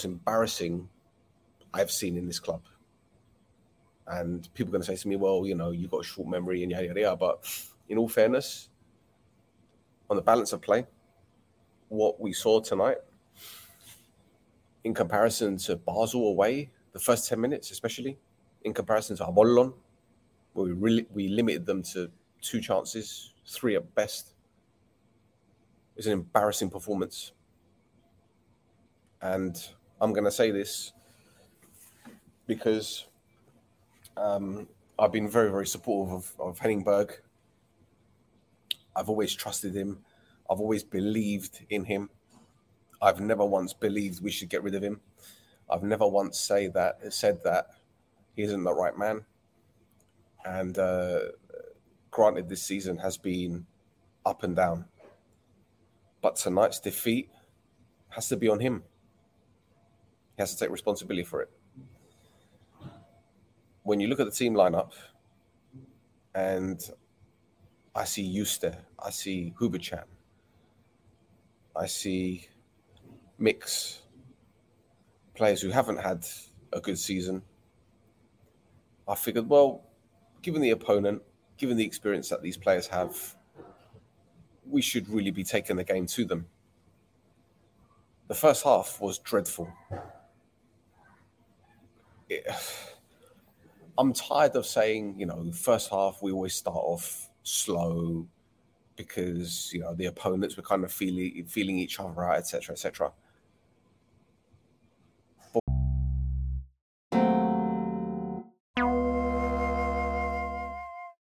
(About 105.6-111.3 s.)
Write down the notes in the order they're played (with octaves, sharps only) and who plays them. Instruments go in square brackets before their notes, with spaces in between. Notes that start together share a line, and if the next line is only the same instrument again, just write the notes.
[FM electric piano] C2
[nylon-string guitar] D#2 F#3 A3 C4
[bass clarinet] C#2 [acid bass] B3 [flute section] F5 C6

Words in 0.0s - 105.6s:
embarrassing I've seen in this club. And people are going to say to me, well, you know, you've got a short memory and yada, yada, yada. But in all fairness, on the balance of play, what we saw tonight, in comparison to Basel away, the first 10 minutes, especially, in comparison to Apollon, where we, really, we limited them to two chances, three at best, is an embarrassing performance. And I'm going to say this because um, I've been very, very supportive of, of Henning Berg. I've always trusted him. I've always believed in him. I've never once believed we should get rid of him. I've never once say that said that he isn't the right man. And uh, granted, this season has been up and down, but tonight's defeat has to be on him. He has to take responsibility for it. When you look at the team lineup, and I see Yuste, I see Hubočan, I see Mix, players who haven't had a good season. I figured, well, given the opponent, given the experience that these players have, we should really be taking the game to them. The first half was dreadful it, I'm tired of saying, you know, first half we always start off slow because you know the opponents were kind of feeling feeling each other out, etc., etc. But